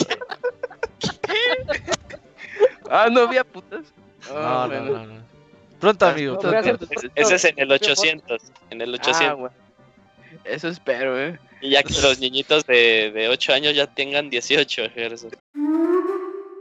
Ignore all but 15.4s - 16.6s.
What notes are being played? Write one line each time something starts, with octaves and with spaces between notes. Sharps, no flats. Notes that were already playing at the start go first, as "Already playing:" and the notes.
D4
D#4
E4
F4
F#4
G4